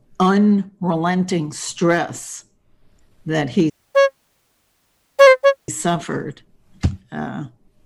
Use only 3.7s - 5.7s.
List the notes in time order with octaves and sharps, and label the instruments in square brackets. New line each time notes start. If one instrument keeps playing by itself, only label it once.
[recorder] C#5
C#5
C5
C#5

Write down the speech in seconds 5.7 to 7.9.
suffered. Uh,